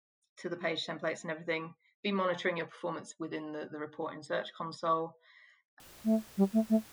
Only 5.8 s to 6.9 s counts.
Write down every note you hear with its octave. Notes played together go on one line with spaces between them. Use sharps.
A3
G3
A3
A3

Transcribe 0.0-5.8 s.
to the page templates and everything, be monitoring your performance within the the report in Search Console.